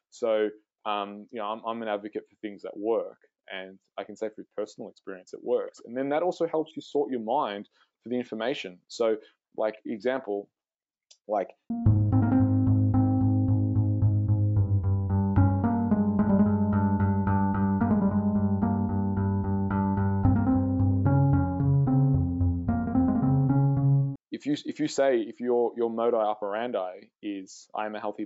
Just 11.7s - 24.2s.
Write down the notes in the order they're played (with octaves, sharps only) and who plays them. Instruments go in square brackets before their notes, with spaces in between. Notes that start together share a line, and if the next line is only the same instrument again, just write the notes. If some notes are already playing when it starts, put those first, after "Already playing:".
Already playing: [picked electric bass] A#3
G#2
G#2 C4
A#3
C4
G#2
G#2
G#2 C4
G#2
G#2
G#2
G#2
G#2
G2
G2
G2
G2 C#4
G2 A#3
G2 G#3
G2 G#3
G3
G#3
G2
G2
G2
G2
G2
G2 A#3
G#3
G3
G2 G#3
G2
G2 A#3
G2
G2
G2
G2
G2
G2 C4
A#3
C4
G2
G2
C#3 C#4
F2 C#4
C#3
C#3 C4
F2
F2
F2 A#3
A#3
F2 C4
G#3
A#3
C#3 C4
C#3 C#4
C#3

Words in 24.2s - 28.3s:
if you if you say if your your modus operandi is I am a healthy